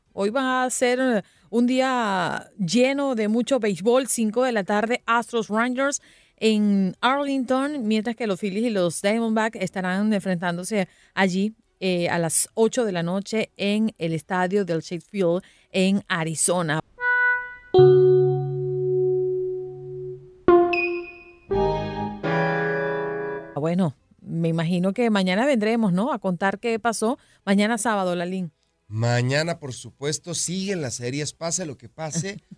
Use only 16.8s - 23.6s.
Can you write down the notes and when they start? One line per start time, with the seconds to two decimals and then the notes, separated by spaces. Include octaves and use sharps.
17.00 B4
17.74 C#3 F#4
20.48 F4
20.73 D#7
21.51 G#1 D#4 G4 G#5
22.23 C#3 E3 G3